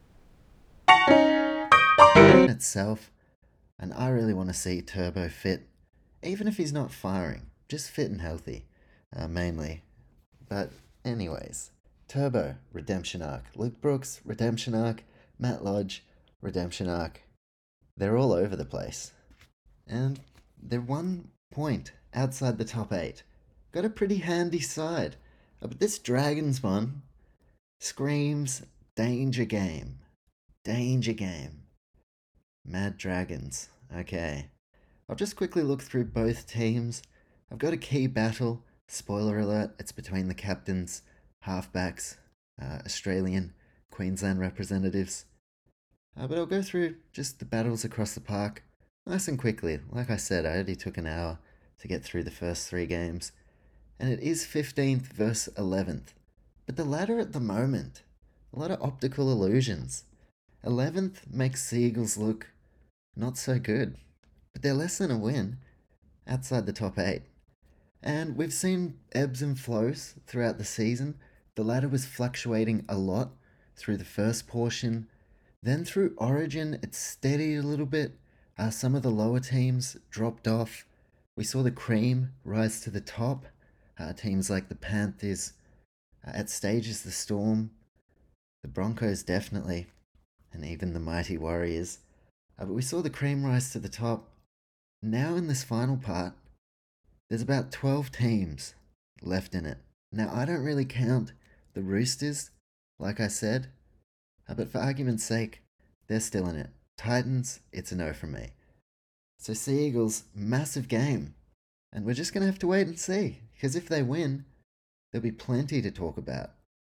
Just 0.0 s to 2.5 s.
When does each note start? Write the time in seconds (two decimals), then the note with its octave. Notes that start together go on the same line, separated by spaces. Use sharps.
0.88 F#5 A5 C#6 A#6 C#7 F7
1.07 C#4 D#4
1.72 C#6 D#6 G6 A#6 D7
1.98 D5 A#5 C6 D6
2.15 G1 E4 G4 A#4 C#7 D7
2.28 F#3 C4